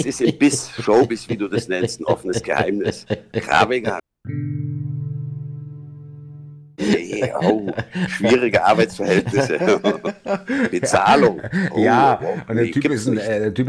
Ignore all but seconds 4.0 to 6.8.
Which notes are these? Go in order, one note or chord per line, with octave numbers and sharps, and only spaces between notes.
G#2 B2 D3